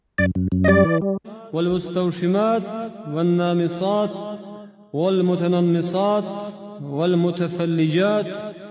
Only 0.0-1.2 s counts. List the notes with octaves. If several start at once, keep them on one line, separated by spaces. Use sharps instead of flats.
F#2 D5
F#2
F#2
D#5
G3 D5
E3
G3